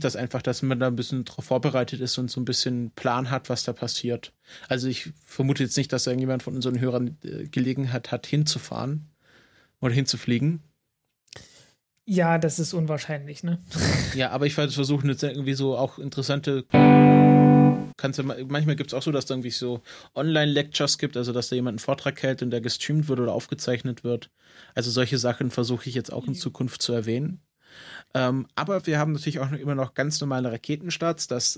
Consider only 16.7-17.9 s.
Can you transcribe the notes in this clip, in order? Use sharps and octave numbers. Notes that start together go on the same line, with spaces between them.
D3 G3 B3